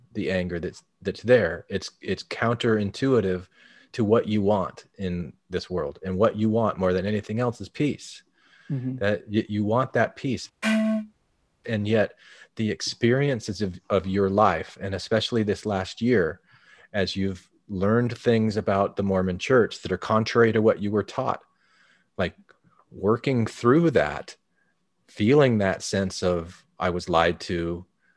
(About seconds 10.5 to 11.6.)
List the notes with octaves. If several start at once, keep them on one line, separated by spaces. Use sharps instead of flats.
A3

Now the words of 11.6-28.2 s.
And yet the experiences of, of your life and especially this last year as you've learned things about the mormon church that are contrary to what you were taught like working through that feeling that sense of i was lied to